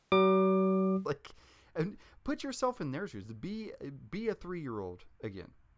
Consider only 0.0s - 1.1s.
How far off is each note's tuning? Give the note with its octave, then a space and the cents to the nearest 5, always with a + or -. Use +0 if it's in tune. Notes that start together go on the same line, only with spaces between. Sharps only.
F#3 +45 D6 +25